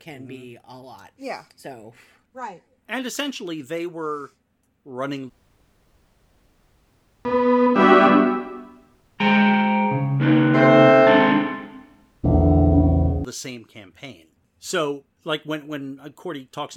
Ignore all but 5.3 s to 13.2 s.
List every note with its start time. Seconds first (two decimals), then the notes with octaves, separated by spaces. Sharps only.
7.25 B3
7.76 G3 B3 D4 F#4 E5
9.20 G#3 C5 G5 A#5
9.91 C#3
10.20 A#3 D#4 B4
10.54 C3 A3 C5
11.07 G#3 C4 D4 A5 C6
12.24 A#1 E2 D3
12.71 C#3